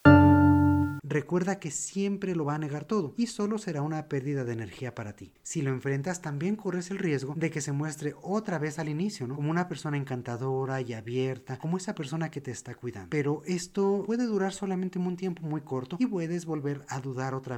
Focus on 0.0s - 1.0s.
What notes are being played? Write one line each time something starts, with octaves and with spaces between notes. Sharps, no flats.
F#2 C#3 D4 A5 F6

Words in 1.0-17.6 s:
Recuerda que siempre lo va a negar todo y solo será una pérdida de energía para ti. Si lo enfrentas también corres el riesgo de que se muestre otra vez al inicio, ¿no? Como una persona encantadora y abierta, como esa persona que te está cuidando. Pero esto puede durar solamente un tiempo muy corto y puedes volver a dudar otra